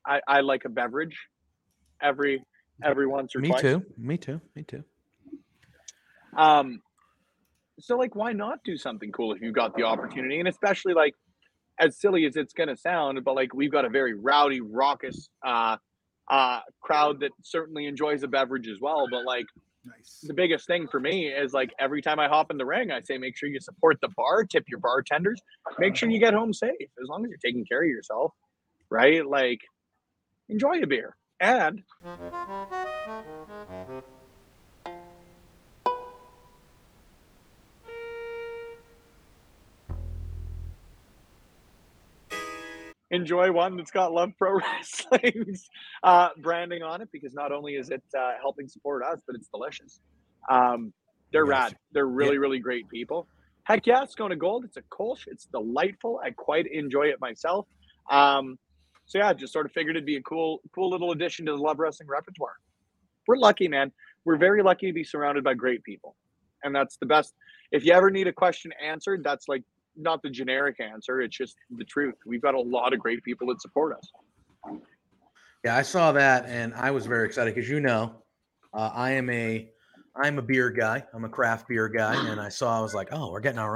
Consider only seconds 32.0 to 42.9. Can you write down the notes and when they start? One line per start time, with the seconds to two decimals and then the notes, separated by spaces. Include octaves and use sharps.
32.03 F3
32.16 F2
32.32 F4
32.47 G3
32.71 F#4
32.85 D#5
33.06 A3
33.23 D#3
33.47 G#3
33.65 F#2
33.86 C3
34.86 F3
35.86 B4
37.86 A#4
39.89 E1
42.31 D#4 E4 G#4 B4 C#5 D#5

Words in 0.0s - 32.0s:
I, I like a beverage every every once or Me twice. too. Me too. Me too. Um, so like, why not do something cool if you got the opportunity? And especially like, as silly as it's gonna sound, but like we've got a very rowdy, raucous uh, uh, crowd that certainly enjoys a beverage as well. But like, Nice. the biggest thing for me is like every time I hop in the ring, I say make sure you support the bar, tip your bartenders, make sure you get home safe. As long as you're taking care of yourself, right? Like, enjoy a beer and